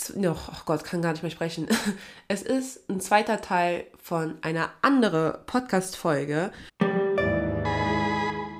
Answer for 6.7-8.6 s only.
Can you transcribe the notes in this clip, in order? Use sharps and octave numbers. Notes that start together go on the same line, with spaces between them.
G3
D#2 G#2 E3 D5
G#4 B5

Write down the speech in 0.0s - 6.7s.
oh Gott, kann gar nicht mehr sprechen. Es ist ein zweiter Teil von einer anderen Podcast-Folge.